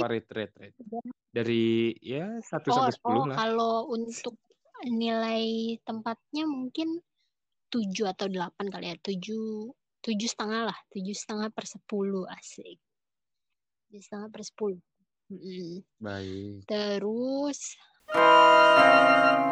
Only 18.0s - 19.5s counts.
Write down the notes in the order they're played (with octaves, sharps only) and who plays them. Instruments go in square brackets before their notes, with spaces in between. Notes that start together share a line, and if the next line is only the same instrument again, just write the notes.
[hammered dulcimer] E3 C5 [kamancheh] D#5 F6
[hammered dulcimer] C#3 C4